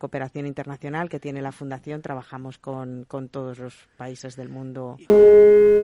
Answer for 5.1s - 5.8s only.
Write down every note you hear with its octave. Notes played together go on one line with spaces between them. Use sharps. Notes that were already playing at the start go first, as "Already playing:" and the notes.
Already playing: G#3